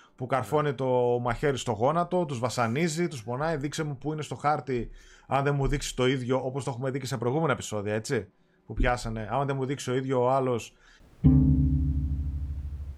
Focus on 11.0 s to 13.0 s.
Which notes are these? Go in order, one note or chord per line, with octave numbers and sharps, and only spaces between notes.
E1 C#2 D3 C4